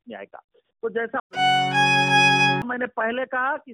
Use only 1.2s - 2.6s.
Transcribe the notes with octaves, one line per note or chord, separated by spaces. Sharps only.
C#3 F#3 F#5
G#5
G#5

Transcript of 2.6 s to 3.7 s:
मैंने पहले कहा कि